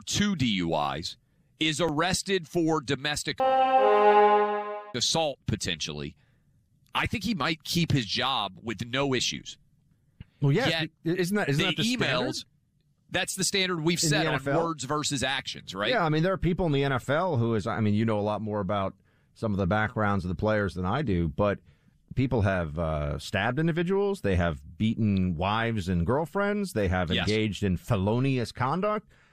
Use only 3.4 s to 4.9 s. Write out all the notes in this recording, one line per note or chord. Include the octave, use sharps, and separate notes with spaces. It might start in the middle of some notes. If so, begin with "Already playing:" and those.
Already playing: C4
G#3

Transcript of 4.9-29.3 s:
assault potentially. I think he might keep his job with no issues. Well, yeah, Yet, isn't that isn't the that the emails? standard? That's the standard we've In set on words versus actions, right? Yeah, I mean, there are people in the NFL who is, I mean, you know a lot more about some of the backgrounds of the players than I do, but people have uh, stabbed individuals. They have beaten wives and girlfriends. They have Yes. engaged in felonious conduct